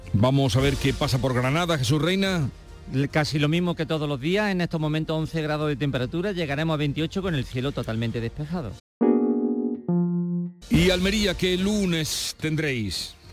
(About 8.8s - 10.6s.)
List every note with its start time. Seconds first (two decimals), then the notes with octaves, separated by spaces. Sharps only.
9.01 A#3 B3 D4 F#4 G#4
9.89 F3